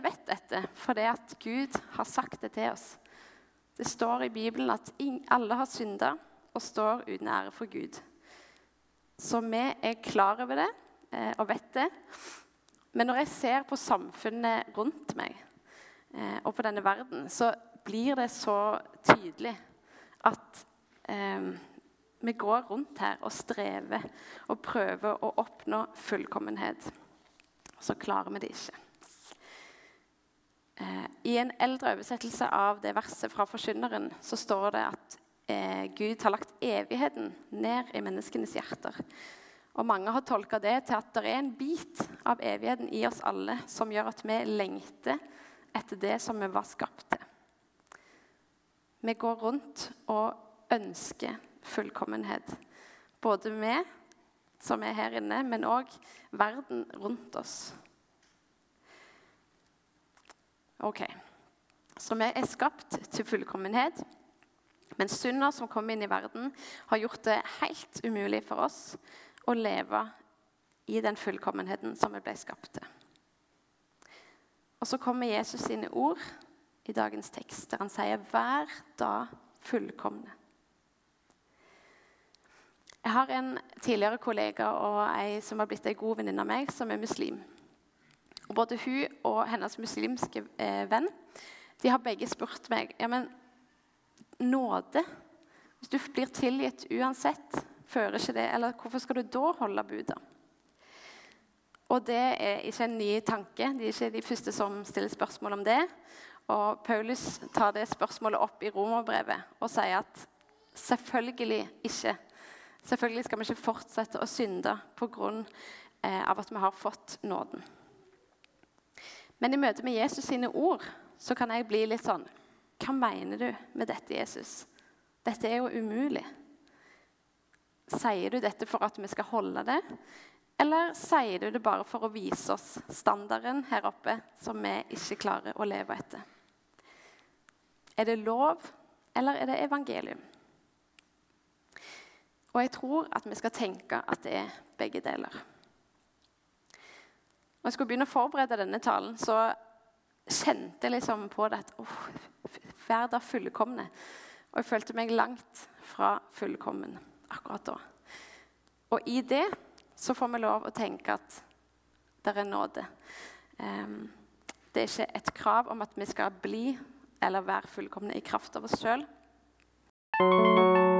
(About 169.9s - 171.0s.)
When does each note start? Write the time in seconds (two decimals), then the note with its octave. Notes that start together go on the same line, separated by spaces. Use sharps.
170.14 A5
170.20 F#3 C6
170.32 C#6
170.38 A3
170.45 C6
170.57 F#3 C#6
170.75 A5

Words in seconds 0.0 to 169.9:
vet dette fordi at Gud har sagt det til oss. Det står i Bibelen at alle har synda og står uten ære for Gud. Så vi er klar over det eh, og vet det. Men når jeg ser på samfunnet rundt meg eh, og på denne verden, så blir det så tydelig at eh, vi går rundt her og strever og prøver å oppnå fullkommenhet. Og så klarer vi det ikke. Eh, I en eldre oversettelse av det verset fra Forkynneren så står det at eh, Gud har lagt evigheten ned i menneskenes hjerter. Og Mange har tolka det til at det er en bit av evigheten i oss alle som gjør at vi lengter etter det som vi var skapt. Vi går rundt og ønsker fullkommenhet. Både vi som er her inne, men òg verden rundt oss. Ok, Så vi er skapt til fullkommenhet. Men synda som kom inn i verden, har gjort det helt umulig for oss å leve i den fullkommenheten som vi ble skapt til. Og så kommer Jesus sine ord i dagens tekst, der han sier 'Vær da fullkomne'. Jeg har en tidligere kollega og ei som har blitt ei god venninne av meg, som er muslim. Og både hun og hennes muslimske eh, venn de har begge spurt meg ja, men nåde Hvis du blir tilgitt uansett, fører ikke det Eller hvorfor skal du da holde budet? Og det er ikke en ny tanke. De er ikke de første som stiller spørsmål om det. Og Paulus tar det spørsmålet opp i romerbrevet og sier at selvfølgelig ikke Selvfølgelig skal vi ikke fortsette å synde pga. Eh, av at vi har fått nåden. Men i møte med Jesus sine ord så kan jeg bli litt sånn Hva mener du med dette, Jesus? Dette er jo umulig. Sier du dette for at vi skal holde det, eller sier du det bare for å vise oss standarden her oppe som vi ikke klarer å leve etter? Er det lov, eller er det evangelium? Og jeg tror at vi skal tenke at det er begge deler. Når jeg skulle begynne å forberede denne talen, så kjente jeg liksom på det at oh, verden fullkomne. Og jeg følte meg langt fra fullkommen akkurat da. Og i det så får vi lov å tenke at det er nåde. Um, det er ikke et krav om at vi skal bli eller være fullkomne i kraft av oss sjøl.